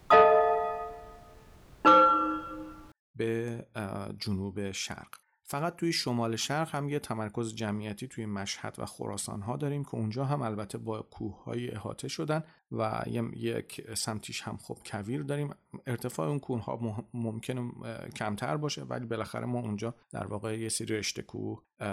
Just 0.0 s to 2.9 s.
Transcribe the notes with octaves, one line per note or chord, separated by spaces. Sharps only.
A4 D#5 F5 A5 D#6
D#4 B4 C5 D6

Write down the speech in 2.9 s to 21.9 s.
به جنوب شرق. فقط توی شمال شرق هم یه تمرکز جمعیتی توی مشهد و خراسان ها داریم که اونجا هم البته با کوه های احاطه شدن و یک سمتیش هم خب کویر داریم. ارتفاع اون کوه ها ممکنه کمتر باشه ولی بالاخره ما اونجا در واقع یه سری رشته کوه